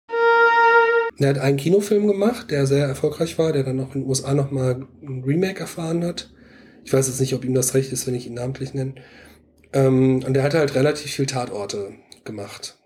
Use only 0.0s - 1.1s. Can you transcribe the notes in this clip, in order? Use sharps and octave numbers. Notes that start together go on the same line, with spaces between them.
A#4